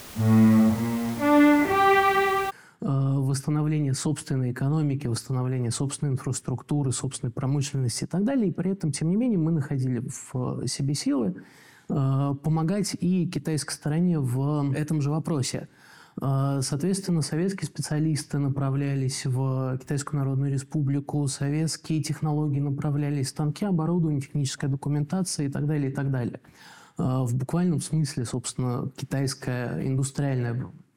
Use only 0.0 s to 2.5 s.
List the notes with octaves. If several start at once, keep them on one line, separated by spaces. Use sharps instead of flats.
A2
A#2
D4
G4